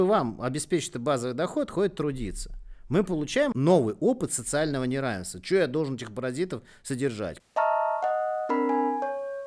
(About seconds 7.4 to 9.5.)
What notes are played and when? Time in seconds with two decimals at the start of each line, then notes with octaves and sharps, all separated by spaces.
7.56 D#5 E5 A5 A#5 C#6 F6
8.03 D#5 F#5
8.49 C4 D4 A#4 B5
8.69 G#5
9.02 C#5